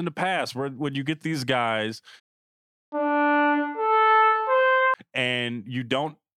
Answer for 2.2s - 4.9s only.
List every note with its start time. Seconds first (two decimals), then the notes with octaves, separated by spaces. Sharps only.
2.95 D4
3.78 A4
4.49 C5